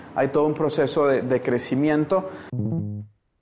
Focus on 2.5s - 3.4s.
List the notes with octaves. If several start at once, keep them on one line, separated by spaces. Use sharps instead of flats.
B2
G#2
A2
E3
G#2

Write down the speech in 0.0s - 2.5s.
hay todo un proceso de, de crecimiento.